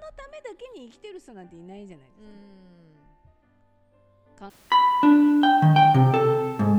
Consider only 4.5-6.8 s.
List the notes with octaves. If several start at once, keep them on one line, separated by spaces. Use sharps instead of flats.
B5
D4
G5
D#3
G5
C3
A4
G#2